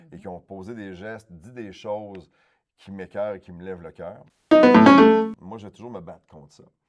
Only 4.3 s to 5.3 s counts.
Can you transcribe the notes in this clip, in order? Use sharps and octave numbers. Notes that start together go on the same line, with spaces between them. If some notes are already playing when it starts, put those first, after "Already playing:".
D#4
B3
A2
C#4
A3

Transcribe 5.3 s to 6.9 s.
Moi, je vais toujours me battre contre ça.